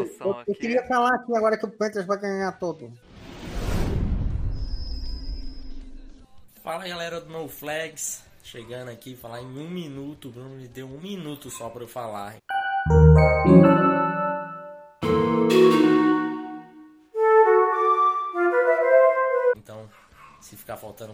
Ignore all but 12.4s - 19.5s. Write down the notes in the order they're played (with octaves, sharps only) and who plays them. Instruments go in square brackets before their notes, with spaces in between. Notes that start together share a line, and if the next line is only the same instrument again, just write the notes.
[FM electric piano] G5 F#6
D#2 A#4
C5 D#5 G5 C#7
E3 F#3 C#4 C5 C#5
D5 A5 E6 F#6
[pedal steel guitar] E3 A#3 C6 [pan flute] A4
[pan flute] F#4
D#4
[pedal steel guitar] F#4
[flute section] A4
F#4
D6
F4
B4
E5
C5
B4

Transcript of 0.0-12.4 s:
Eu, som eu aqui. queria falar aqui agora que o Panthers vai ganhar todo. Fala galera do No Flags, chegando aqui, falar em um minuto, o Bruno me deu um minuto só pra eu falar,